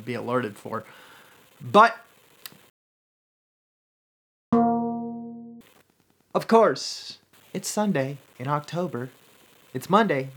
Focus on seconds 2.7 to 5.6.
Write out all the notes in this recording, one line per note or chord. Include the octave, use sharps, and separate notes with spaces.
A#3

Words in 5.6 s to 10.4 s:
of course, it's Sunday in October. It's Monday